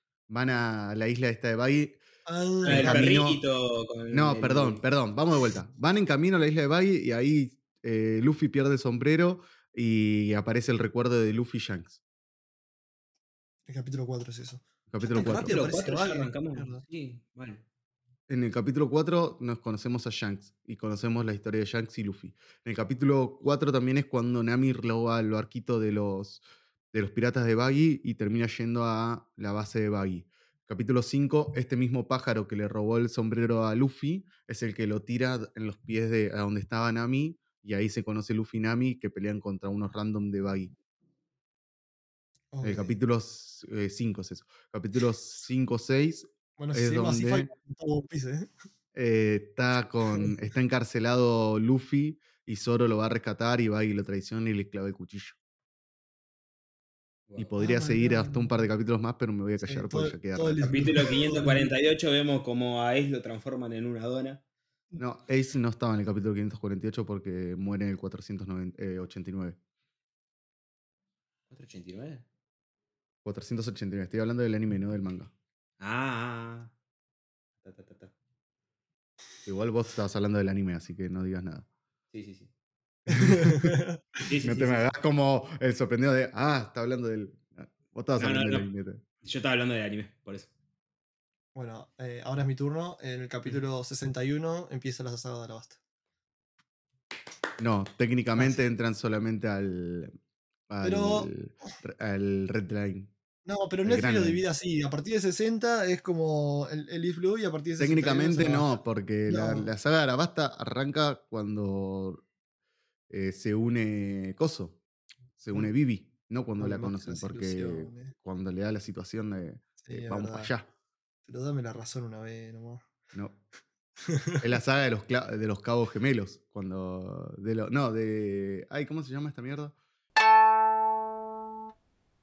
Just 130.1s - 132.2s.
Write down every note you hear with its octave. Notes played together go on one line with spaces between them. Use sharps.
A3 A5